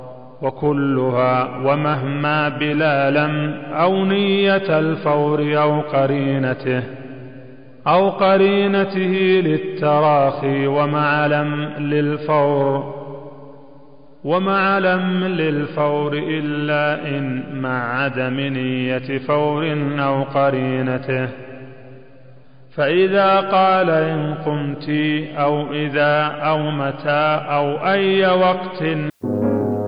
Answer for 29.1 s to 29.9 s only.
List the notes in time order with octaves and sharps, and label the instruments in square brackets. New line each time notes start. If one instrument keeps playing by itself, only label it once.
[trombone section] G#2 [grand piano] B2
[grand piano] A#3 C#4
B2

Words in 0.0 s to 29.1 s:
وكلها ومهما بلا لم أو نية الفور أو قرينته أو قرينته للتراخي ومع لم للفور ومع لم للفور إلا إن مع عدم نية فور أو قرينته. فإذا قال إن قمت أو إذا أو متى أو أي وقت